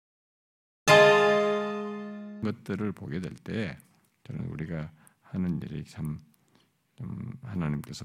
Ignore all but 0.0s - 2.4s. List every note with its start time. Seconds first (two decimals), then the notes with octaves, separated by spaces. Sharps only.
0.88 G#3 F4 D#5 A5